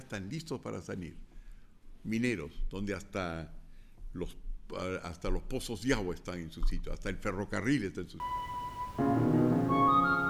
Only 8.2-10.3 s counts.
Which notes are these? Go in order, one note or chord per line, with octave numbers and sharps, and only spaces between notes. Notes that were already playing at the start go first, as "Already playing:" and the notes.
Already playing: B5
A#2 C#3
B2 D#3
B2 D#3
C#3 F3
C#3 F3 C#6
D#6
F6